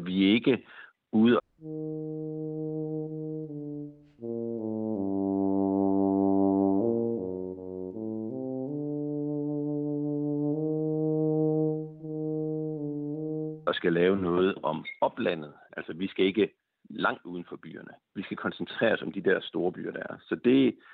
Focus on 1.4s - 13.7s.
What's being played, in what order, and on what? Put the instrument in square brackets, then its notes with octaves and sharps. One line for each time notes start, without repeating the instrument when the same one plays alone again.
[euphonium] D#3
D#3
D3
A#2
A2
G2
A#2
F#2
F#2
A2
C3
D3
D#3
D#3
D3
D#3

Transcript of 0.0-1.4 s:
vi er ikke ude